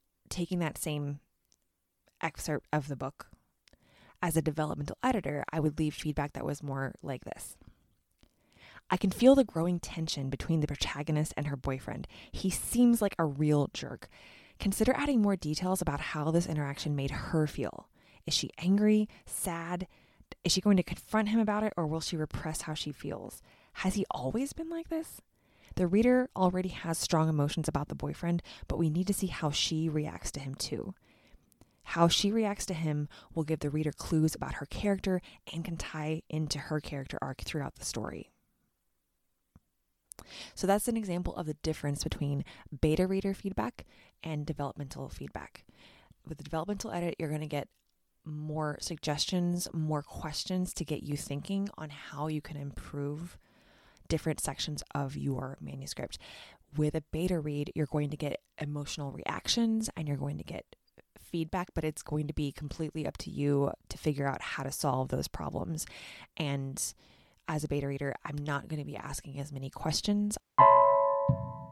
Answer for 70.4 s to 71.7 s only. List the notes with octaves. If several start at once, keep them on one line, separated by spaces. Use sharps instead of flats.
C#5 E5 A5 B5 C6